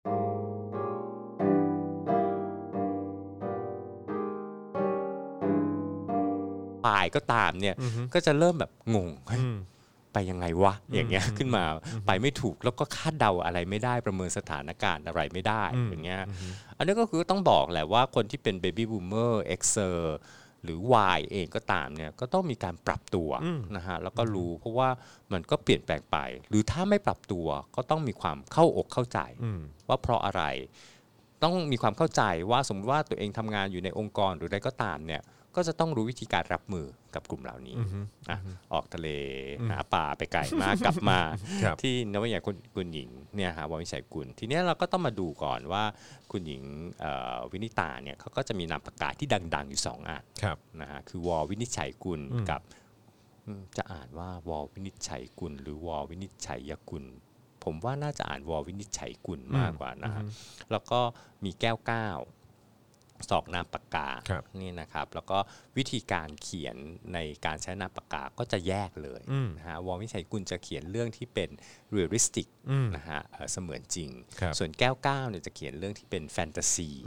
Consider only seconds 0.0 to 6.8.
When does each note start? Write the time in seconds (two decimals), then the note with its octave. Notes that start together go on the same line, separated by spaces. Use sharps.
0.05 G#2 G3 A#3 E4
0.72 A#2 G#3 C#4 G4
1.39 G2 E3 G3 B3
2.06 D#3 G3 A#3 E4
2.73 G2 G3 A#3
3.41 A#2 G3 B3 D#4
4.08 D#3 G#3 D#4 G4
4.75 D#3 G3 C#4
5.41 G2 E3 G#3
6.08 G2 G3 A#3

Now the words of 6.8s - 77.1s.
Y ก็ตามเนี่ย ก็จะเริ่มแบบงงเฮ้ยอืมไปยังไงวะ อย่างเงี้ยขึ้นมาไปไม่ถูกแล้วก็คาดเดาอะไรไม่ได้ประเมินสถานการณ์อะไรไม่ได้อย่างเงี้ย อันนี้ก็คือต้องบอกแหละว่าคนที่เป็น baby boomer Xer หรือ Y เองก็ตามเนี่ยก็ต้องมีการปรับตัว นะฮะแล้วก็รู้เพราะว่ามันก็เปลี่ยนแปลงไปหรือถ้าไม่ปรับตัวก็ต้องมีความเข้าอกเข้าใจอืมว่าเพราะอะไรต้องมีความเข้าใจว่าสมมติว่าตัวเองทำงานอยู่ในองค์กรหรืออะไรก็ตามเนี่ยก็จะต้องรู้วิธีการรับมือกับกลุ่มเหล่านี้อะออกทะเลหาปลาไปไกลมากกลับมาครับที่นวนิยายคุณคุณหญิงเนี่ยฮะววิชัยกุลทีเนี้ยเราก็ต้องมาดูก่อนว่าคุณหญิงเอ่อวินิตาเนี่ยเขาก็จะมีนามปากกาที่ดัง ๆ อยู่สองอันครับนะฮะคือวอวินิจฉัยกุลกับอืมจะอ่านว่าวอวินิจฉัยกุล หรือวอวินิจฉัยยกุลผมว่าน่าจะอ่านวอวินิจฉัยกุลมากกว่านะฮะแล้วก็มีแก้วเก้าสองนามปากกาครับนี่นะครับ แล้วก็วิธีการเขียนในการใช้นามปากกาก็จะแยกเลยอืมนะฮะวอวินิจฉัยกุลจะเขียนเรื่องที่เป็น realistic อืมนะฮะเอ่อเสมือนจริง ครับส่วนแก้วเก้าเนี่ยจะเขียนเรื่องที่เป็นแฟนตาซี